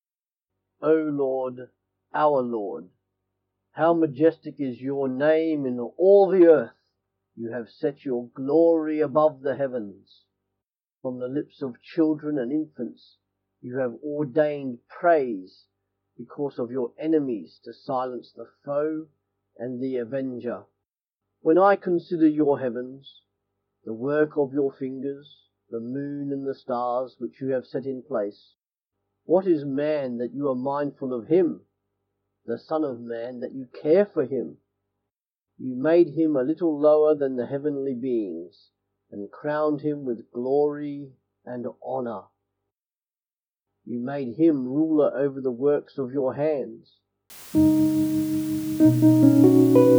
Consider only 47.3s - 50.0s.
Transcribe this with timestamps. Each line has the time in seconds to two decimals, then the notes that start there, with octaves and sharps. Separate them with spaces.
47.54 F#2 C#3 G#3 D#4
48.80 B2 A#3 D#4
49.02 D#4
49.23 C#4
49.44 F#4
49.76 B4